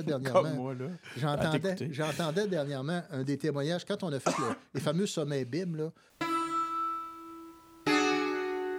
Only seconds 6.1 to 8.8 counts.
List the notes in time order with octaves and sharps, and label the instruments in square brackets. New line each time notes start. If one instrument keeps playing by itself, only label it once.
[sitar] E4
D4 F#4 G#4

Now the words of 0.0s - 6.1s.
dernièrement. J'entendais, j'entendais dernièrement un des témoignages, quand on a fait les fameux sommets BIM, là,